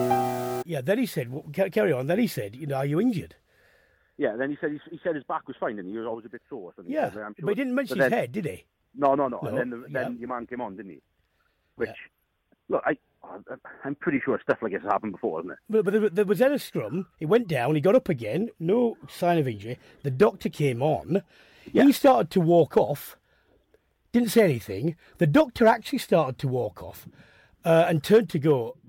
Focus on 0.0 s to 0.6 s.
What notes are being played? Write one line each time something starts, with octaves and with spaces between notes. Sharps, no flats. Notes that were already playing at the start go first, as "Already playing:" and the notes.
Already playing: B2 E5
G5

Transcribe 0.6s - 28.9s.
yeah." Then he said, well, "Carry on." Then he said, "You know, are you injured?" Yeah, then he said he, he said his back was fine and he was always a bit sore. Yeah, He I'm sure. but he didn't mention But his head, did he? No, no, no. No, And then, the, yeah. then your man came on, didn't he? Which, look, I, I'm pretty sure stuff like this has happened before, hasn't it? But, but there, there was then a scrum. He went down. He got up again. No sign of injury. The doctor came on. He started to walk off. Didn't say anything. The doctor actually started to walk off uh, and turned to go.